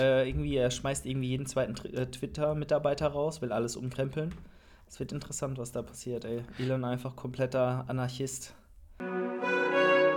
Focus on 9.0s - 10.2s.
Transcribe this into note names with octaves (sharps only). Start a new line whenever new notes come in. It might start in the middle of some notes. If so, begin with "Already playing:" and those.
Already playing: F#3 B3
D#3 F#3 C#4 B4
C#5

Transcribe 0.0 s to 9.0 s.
Äh, irgendwie, er schmeißt irgendwie jeden zweiten äh, Twitter-Mitarbeiter raus, will alles umkrempeln. Es wird interessant, was da passiert, ey. Elon einfach kompletter Anarchist.